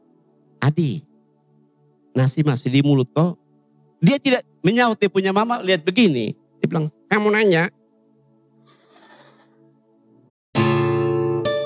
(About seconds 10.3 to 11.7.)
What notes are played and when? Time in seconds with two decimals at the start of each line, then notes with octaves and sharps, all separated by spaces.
10.55 A2 C#3 F4 A4 E5
11.45 D5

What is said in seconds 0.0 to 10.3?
Adi, nasi masih di mulut kok. Dia tidak menyaut dia punya mama lihat begini. Dia bilang, kamu nanya.